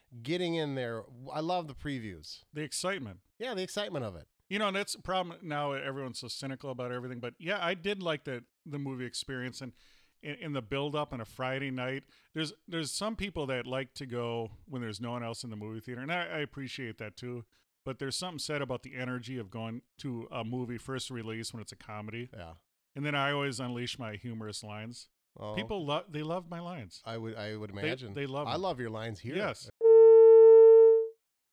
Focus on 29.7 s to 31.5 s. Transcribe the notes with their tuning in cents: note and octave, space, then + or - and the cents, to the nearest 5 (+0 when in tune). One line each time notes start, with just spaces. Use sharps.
A4 +40